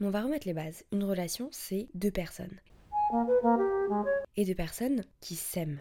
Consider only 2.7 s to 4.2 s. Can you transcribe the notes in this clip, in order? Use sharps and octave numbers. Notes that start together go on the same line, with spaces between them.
G#5
A#3
B4
A#3
G4
G#3
C#5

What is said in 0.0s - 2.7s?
Mais on va remettre les bases. Une relation, c'est deux personnes.